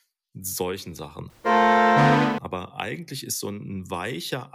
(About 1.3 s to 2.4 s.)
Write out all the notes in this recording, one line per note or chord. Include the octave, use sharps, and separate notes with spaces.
A3 F4 A4 A#4 C5
D3 B3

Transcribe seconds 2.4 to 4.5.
Aber eigentlich ist so ein weicher,